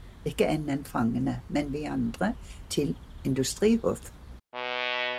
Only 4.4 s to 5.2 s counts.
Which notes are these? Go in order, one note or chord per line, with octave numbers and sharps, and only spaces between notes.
B2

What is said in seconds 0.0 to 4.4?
Ikke NN-fangene, men vi andre. Til Industrihof.